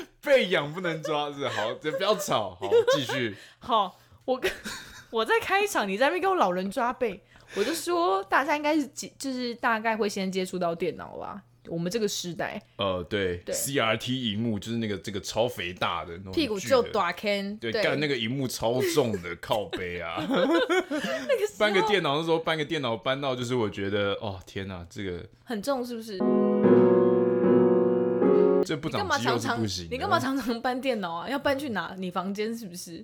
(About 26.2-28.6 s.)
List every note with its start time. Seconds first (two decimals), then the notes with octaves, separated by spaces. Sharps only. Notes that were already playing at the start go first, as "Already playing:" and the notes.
Already playing: G#3 B3 F#4
26.63 A#2 F#3 B3
27.42 A#2 F#3 B3
28.22 F#3 C#4 G#4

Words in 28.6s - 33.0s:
这不长肌肉是不行。你干嘛常常搬电脑啊？要搬去哪？你房间是不是？